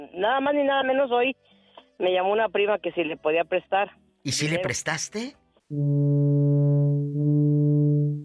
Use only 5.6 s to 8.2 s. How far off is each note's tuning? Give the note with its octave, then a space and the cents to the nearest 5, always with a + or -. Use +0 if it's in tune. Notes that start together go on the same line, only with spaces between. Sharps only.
D3 -40
D3 +5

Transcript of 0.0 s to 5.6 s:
Nada más ni nada menos hoy me llamó una prima que si le podía prestar. ¿Y si le prestaste?